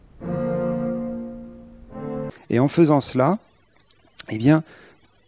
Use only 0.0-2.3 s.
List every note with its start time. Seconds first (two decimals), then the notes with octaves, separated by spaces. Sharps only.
0.20 D3 F3 A#3
1.90 D3 A3 C4